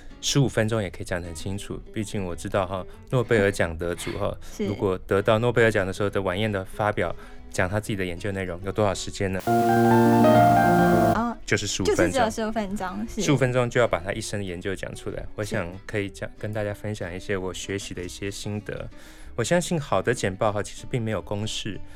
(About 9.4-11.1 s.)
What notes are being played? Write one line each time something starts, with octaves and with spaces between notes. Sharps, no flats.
A#2 F5
A#2
G5
A#2
G5
A#2 A5
D4
A5
A3 D#5
A#1 F5
A#1
G5
F3
A#1 G5
A2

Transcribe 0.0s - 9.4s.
十五分钟也可以讲得很清楚。毕竟我知道哈，诺贝尔奖得主哈， 如果得到诺贝尔奖的时候的晚宴的发表。讲他自己的研究内容有多少时间呢？